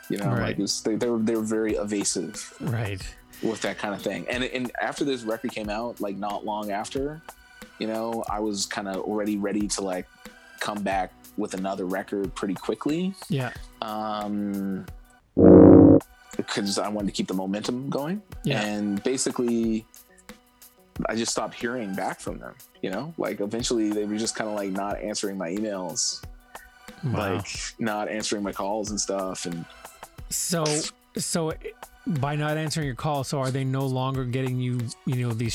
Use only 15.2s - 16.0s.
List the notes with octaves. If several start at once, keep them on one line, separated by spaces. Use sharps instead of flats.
G#1 F#2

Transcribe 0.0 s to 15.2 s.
You know, Right. like it was, they, they were they were very evasive Right. with that kind of thing. And and after this record came out, like not long after, you know, I was kind of already ready to like come back with another record pretty quickly. Yeah. Um,